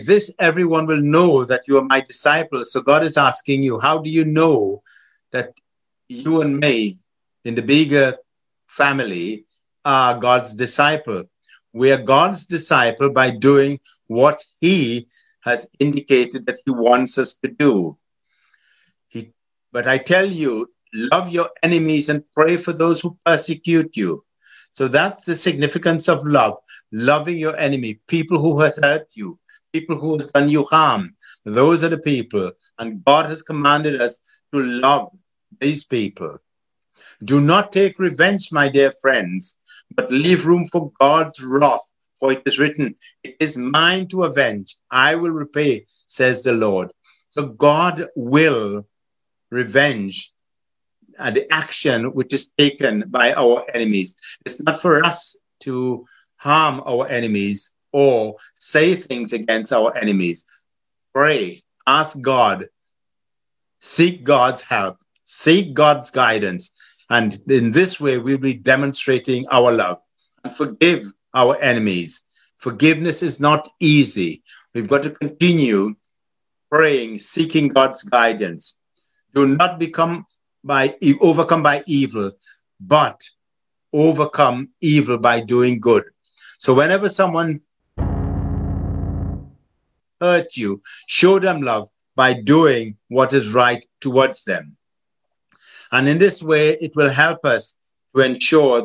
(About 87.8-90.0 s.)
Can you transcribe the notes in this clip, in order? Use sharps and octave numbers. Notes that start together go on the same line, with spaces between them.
G#1 E2 G2 C#3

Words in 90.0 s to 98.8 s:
hurt you, show them love by doing what is right towards them. And in this way, it will help us to ensure